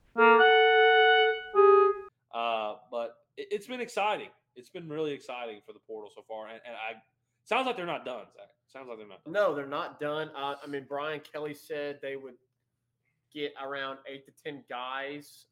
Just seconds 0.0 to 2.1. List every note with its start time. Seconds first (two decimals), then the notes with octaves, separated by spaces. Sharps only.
0.18 A#3 A4
0.40 F#5
1.55 G4 G#4